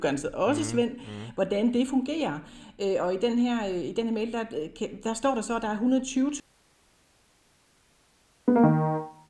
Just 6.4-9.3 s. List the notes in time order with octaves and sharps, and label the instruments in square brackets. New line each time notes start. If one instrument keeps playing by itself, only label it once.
[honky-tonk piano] B3
A#3
D#3